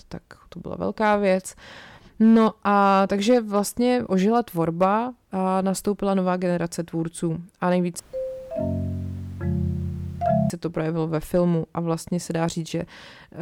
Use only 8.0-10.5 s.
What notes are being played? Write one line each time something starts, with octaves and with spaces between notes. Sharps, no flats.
C5
E5
F#2 C#3 F#3 A#3 C#4 D#5
F2 C#3 F3 G#3
F5
C#3 F3 G#3 E5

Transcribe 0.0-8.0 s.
Tak to byla velká věc. No a takže vlastně ožila tvorba a nastoupila nová generace tvůrců a nejvíce